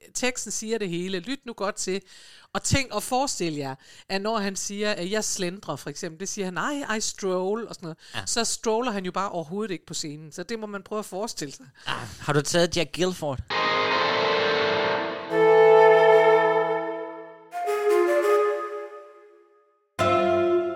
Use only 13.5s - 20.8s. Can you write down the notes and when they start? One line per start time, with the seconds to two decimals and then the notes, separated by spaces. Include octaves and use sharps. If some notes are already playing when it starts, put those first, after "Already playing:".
13.51 G#4 A#4 C5 D#5
13.92 E4 A4 A#4 C5 D5 E5
15.31 E3 A4
17.53 F5
17.66 G#4
17.89 F4
18.07 D5
18.22 G#4
19.99 F4 E5